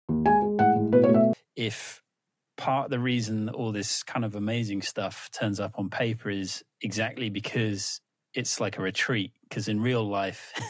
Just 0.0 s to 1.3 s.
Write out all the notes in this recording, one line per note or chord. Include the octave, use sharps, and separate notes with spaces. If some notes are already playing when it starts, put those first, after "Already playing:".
D#2
G#3 G#5
G#3
A2 F#5
A2
B2 B4
C#5
A3
E5